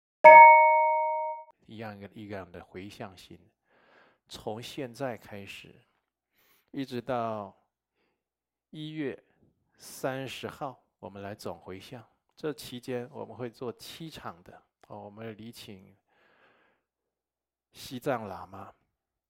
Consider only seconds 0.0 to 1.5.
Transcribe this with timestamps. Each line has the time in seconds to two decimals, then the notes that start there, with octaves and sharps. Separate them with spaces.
0.24 D#5 A#5 C#7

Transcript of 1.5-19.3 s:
一样一个一样的回向心。从现在开始，一直到一月三十号，我们来总回向。这期间我们会做七场的哦，我们礼请西藏喇嘛，